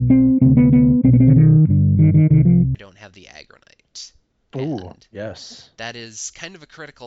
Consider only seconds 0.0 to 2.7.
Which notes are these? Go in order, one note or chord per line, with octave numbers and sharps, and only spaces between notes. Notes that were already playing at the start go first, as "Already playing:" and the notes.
Already playing: B1 B2
C4
D2 C3 C4
B3
B3
B1 B2 C4
B3
C4
D3
D#3
G1 G2 D3
D#3
D#3
C2 C3 D#3
F3